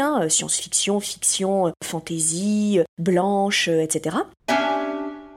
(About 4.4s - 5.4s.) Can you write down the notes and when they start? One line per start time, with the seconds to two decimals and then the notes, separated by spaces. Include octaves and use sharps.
4.48 C#4 D4 G4 E5 G#5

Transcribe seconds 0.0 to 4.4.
hein, science-fiction, fiction, fantasy, blanche, etc.